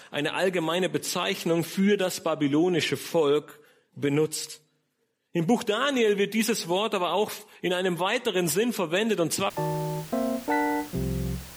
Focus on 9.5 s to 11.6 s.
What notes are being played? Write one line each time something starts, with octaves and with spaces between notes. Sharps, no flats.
D#3 F#4 D5 A5
A#3 C4 C5 E5
D4 A#4 F#5 A5 F#6 B6
C2 C3 F3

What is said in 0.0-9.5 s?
eine allgemeine Bezeichnung für das babylonische Volk benutzt. Im Buch Daniel wird dieses Wort aber auch in einem weiteren Sinn verwendet, und zwar